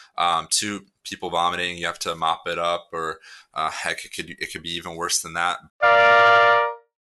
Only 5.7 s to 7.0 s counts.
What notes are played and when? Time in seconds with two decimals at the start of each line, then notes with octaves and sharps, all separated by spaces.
5.83 A#4 D5 F5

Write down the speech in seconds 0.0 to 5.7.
um, to people vomiting. You have to mop it up, or uh, heck, it could it could be even worse than that.